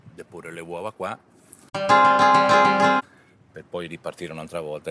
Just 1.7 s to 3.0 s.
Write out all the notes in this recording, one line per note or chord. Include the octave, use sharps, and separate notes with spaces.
G3
C4 F4 G#4
G3
C4 F4 G#4
G3
C4 F4 G#4
G3
C4 F4 G#4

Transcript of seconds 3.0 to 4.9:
per poi ripartire un'altra volta.